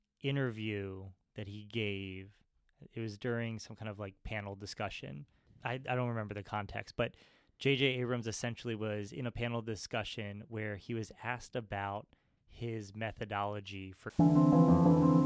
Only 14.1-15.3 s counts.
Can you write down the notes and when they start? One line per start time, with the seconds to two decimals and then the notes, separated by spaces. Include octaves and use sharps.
14.19 D3 E3
14.35 C4
14.51 E3 F3
14.68 F2
14.85 D3 E3
15.02 C4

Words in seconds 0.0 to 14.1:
interview that he gave. It was during some kind of like panel discussion. I, I don't remember the context, but J.J. Abrams essentially was in a panel discussion where he was asked about his methodology for